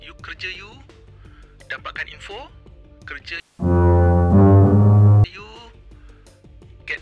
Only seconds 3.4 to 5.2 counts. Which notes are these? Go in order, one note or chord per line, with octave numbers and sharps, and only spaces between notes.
F2
G2
G#2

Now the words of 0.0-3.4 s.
you kerja you dapatkan info, kerja